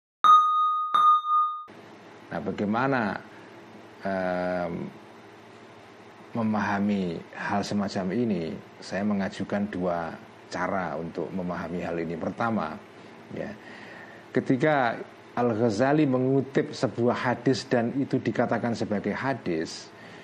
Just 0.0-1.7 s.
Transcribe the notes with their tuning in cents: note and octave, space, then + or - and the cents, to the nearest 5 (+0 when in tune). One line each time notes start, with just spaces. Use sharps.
D#6 -10
D#6 -25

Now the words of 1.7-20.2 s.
Nah, bagaimana uh, memahami hal semacam ini? Saya mengajukan dua cara untuk memahami hal ini. Pertama, ya, ketika Al Ghazali mengutip sebuah hadis dan itu dikatakan sebagai hadis,